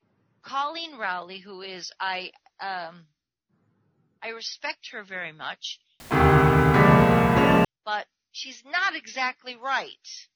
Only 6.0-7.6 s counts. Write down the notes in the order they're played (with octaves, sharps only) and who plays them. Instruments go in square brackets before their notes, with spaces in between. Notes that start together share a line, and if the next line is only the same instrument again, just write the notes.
[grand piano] E1 D2 C3 D#3
C2 A#2 F3 G#3
A#2 F3 G#3 C#4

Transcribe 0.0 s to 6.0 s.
Colleen Rowley, who is I um, I respect her very much,